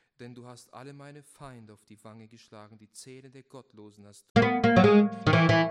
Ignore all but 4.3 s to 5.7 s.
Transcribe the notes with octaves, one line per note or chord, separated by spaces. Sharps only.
A#3
B3
A#3
F#3
G#3
D#3
E3
E3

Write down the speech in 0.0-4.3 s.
denn du hast alle meine Feinde auf die Wange geschlagen, die Zähne der Gottlosen hast